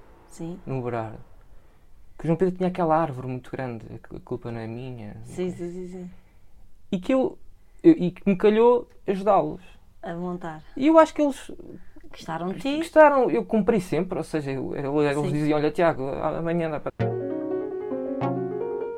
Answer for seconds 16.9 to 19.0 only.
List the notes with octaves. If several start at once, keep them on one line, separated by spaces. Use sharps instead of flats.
A#2 F#3 A#3 G#4
F#4
C#4
D#4
D#4
F#4
G#4
F#4
G#4
C4
C#4
C3 F#3 C#4 F4
F#4
G#4
A#4
G#4
A#4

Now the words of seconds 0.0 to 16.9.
Sim, no Berardo. Que o João Pedro tinha aquela árvore muito grande, a culpa não é minha. sim, sim, sim, sim. E que eu. eu- e que me calhou ajudá-los. A montar. E eu acho que eles Gostaram de ti? gostaram, eu cumpri sempre, ou seja, eu- eu- eles diziam: Olha, Tiago, amanhã dá para